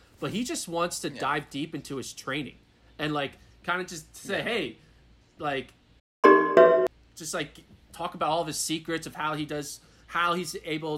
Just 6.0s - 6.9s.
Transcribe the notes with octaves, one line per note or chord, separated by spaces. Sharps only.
D#4 G4 A#4 D5 C6
F#4 B4 C#5 E5